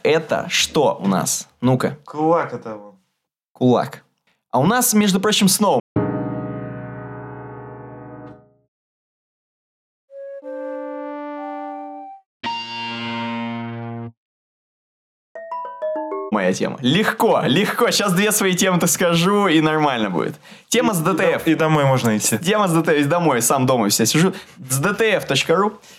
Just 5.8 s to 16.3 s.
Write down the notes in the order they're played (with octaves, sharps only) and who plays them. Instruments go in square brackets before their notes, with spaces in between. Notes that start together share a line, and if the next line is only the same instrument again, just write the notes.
[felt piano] C#2 B2 D3 D#3 F#3 G#3
[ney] C#5
[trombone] D4 [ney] C5
[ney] G5
[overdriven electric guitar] A#2 A#5
[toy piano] E5
B5
C#5
D#5
D#4
G4